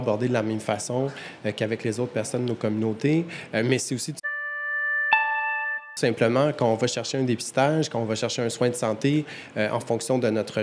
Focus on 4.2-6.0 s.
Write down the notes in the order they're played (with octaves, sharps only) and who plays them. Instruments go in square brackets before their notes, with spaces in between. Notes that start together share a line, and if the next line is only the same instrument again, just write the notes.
[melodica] D5
[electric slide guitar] A5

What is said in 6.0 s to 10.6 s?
simplement quand on va chercher un dépistage, quand on va chercher un soin de santé en fonction de notre